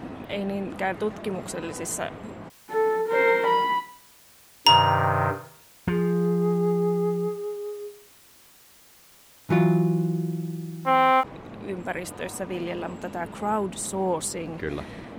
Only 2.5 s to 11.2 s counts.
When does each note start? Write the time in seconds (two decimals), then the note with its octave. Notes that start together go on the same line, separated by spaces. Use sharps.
2.70 A4
3.09 A#4 C5
3.47 B5
4.67 G2 C3 D#3 A#5
5.88 F3 G#4
9.50 E3 F#3 F4
10.86 C4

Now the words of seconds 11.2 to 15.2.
ympäristöissä viljellä, mutta tämä crowdsourcing. Kyllä.